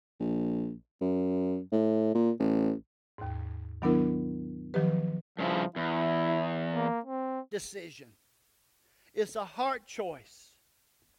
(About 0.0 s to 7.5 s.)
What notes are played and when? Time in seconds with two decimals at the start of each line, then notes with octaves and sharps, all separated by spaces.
0.20 A#1
1.01 F#2
1.72 A2
2.15 A#2
2.39 A1
3.18 D#2 G#2
3.82 D#3 F#3 B3 D4 E4 A#4
4.74 D#3 F3 F#3 G4 B4
5.39 G2 C#3 F3 E4
5.76 E2 E4
6.74 A#3
7.05 C4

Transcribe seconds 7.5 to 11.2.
decision, it's a heart choice.